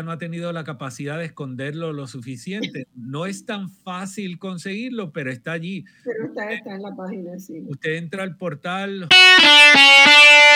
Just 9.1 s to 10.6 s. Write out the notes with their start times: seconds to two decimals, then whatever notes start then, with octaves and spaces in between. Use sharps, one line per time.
9.11 F#4
9.39 E4
9.43 D4
9.75 C#4
10.07 D4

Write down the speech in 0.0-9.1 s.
no ha tenido la capacidad de esconderlo lo suficiente. No es tan fácil conseguirlo, pero está allí. Pero está, está en la página, sí. Usted entra al portal